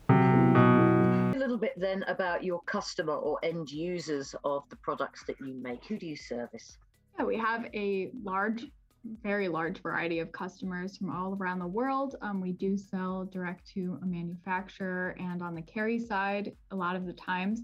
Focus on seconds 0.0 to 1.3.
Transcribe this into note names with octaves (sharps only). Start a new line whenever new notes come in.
C3 F#3
B3 E4
B2 F#3
B3 E4
F#3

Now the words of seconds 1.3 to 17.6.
a little bit then about your customer or end users of the products that you make. Who do you service? Yeah, we have a large very large variety of customers from all around the world. Um, we do sell direct to a manufacturer, and on the Carey side, a lot of the times